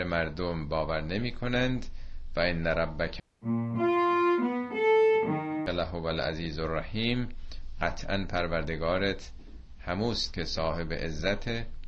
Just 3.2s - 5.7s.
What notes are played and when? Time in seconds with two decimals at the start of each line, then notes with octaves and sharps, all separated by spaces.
3.42 A#2
3.76 F4
4.40 B3
4.73 A4
5.25 D#3